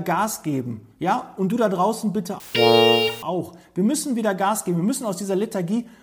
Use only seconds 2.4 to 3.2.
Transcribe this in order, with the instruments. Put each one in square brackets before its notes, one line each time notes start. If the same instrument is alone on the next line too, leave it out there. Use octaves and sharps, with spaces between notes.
[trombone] A#2 [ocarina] A4 [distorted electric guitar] A#4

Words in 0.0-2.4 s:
Gas geben. Ja, und du da draußen bitte